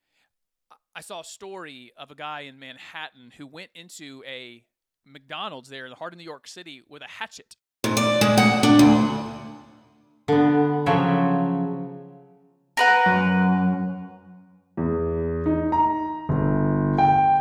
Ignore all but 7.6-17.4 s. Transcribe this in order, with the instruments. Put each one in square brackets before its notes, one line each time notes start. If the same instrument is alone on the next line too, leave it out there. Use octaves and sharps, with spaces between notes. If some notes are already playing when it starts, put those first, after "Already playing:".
[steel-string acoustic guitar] G#2
D5
G#3
F#5
D4
D2
[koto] D3 B3
C#3 F3 F#3 C#5 E5 G5
[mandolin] A#4 B4 F#5
[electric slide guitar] F#2
[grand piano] E2
D#4
A#5
G1
G5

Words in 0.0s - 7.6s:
I saw a story of a guy in Manhattan who went into a McDonald's there in the heart of New York City with a hatchet.